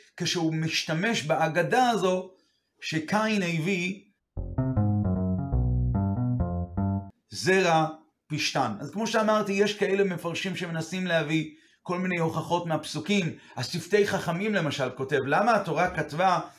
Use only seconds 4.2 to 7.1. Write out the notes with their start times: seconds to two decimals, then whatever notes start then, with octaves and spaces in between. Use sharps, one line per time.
4.37 F1
4.58 C3
4.77 G#2
5.04 F#2
5.16 F#2
5.38 C#3
5.52 B1
5.95 G2
6.17 B2
6.40 F2
6.77 G2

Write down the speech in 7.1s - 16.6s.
זרע פשתן. אז כמו שאמרתי, יש כאלה מפרשים שמנסים להביא כל מיני הוכחות מהפסוקים. השפתי חכמים למשל כותב, למה התורה כתבה